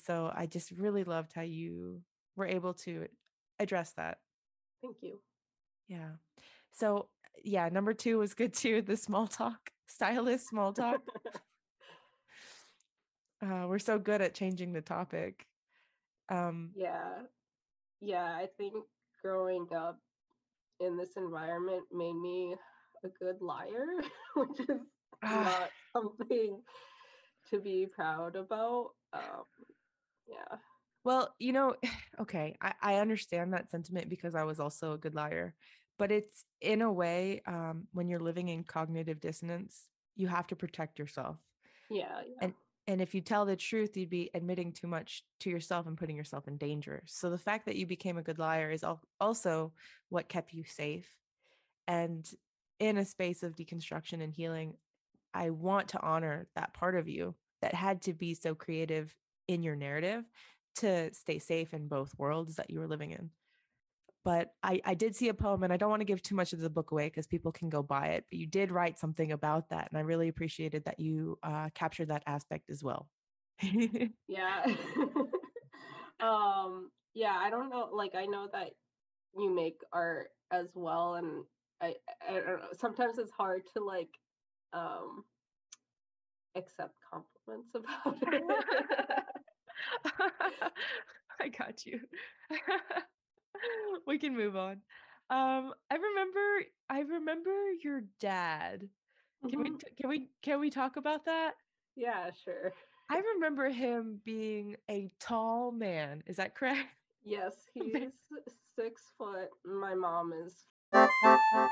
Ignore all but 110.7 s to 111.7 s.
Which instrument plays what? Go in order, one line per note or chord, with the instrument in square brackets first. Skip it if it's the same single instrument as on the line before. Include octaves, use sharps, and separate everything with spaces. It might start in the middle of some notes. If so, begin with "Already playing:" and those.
[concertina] A3 C4 G4 D5
C6
A3 C4 G4 A5
A3 C4 G4